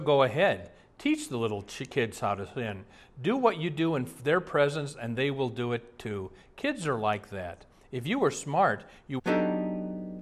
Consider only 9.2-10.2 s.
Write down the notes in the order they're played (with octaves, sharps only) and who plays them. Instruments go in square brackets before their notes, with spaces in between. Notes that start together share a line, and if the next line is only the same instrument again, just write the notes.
[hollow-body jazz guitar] F#3 B3 D4 D#4 G4 A4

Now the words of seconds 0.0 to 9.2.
go ahead. Teach the little kids how to sin. Do what you do in their presence, and they will do it too. Kids are like that. If you were smart, you